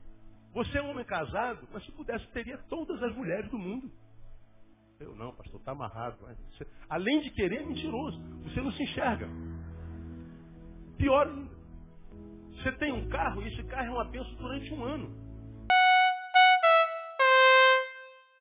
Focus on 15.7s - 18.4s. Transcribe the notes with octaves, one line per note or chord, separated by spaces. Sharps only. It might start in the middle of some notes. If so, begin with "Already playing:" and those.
Already playing: F#5
F#5
E5
C5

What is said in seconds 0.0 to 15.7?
Você é um homem casado, mas se pudesse, teria todas as mulheres do mundo. Eu não, pastor, está amarrado. Você, além de querer, é mentiroso. Você não se enxerga. Pior. Você tem um carro e esse carro é uma bênção durante um ano.